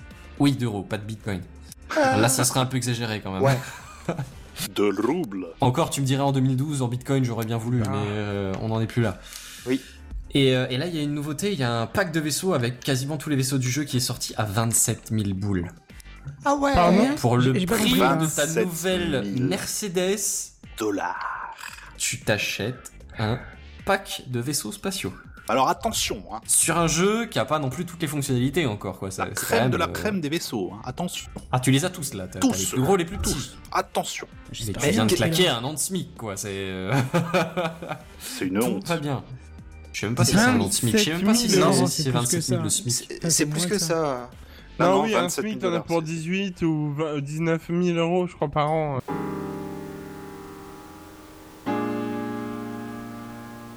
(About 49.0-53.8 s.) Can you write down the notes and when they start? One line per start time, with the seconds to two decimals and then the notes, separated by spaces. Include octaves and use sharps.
49.08 F2 D#3 G3 D4 G#4
51.66 A#2 G#3 D4 G#4